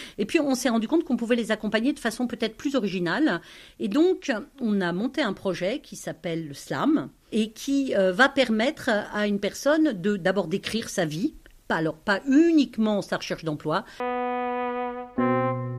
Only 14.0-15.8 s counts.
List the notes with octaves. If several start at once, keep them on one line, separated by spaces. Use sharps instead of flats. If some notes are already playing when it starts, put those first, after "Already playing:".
Already playing: B3
B2 C4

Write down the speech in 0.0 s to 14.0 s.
Et puis on s'est rendu compte qu'on pouvait les accompagner de façon peut-être plus originale. Et donc on a monté un projet qui s'appelle le Slam et qui euh, va permettre à une personne de d'abord d'écrire sa vie alors pas uniquement sa recherche d'emploi,